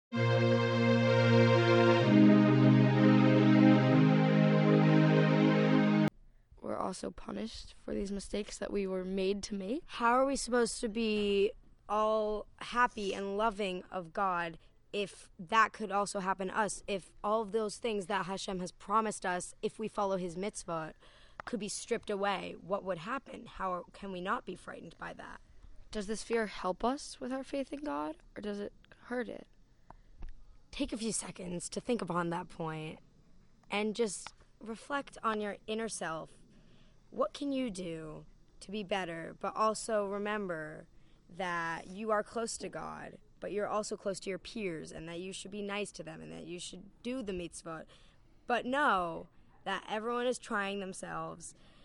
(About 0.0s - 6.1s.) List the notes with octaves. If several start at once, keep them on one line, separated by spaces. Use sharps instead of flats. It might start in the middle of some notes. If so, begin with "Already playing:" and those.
A#2 A#3 C5
C5
C5
A#4
F4
C3 G#3 D#4
C4
D#3 G#3
D#4
D#3 G#3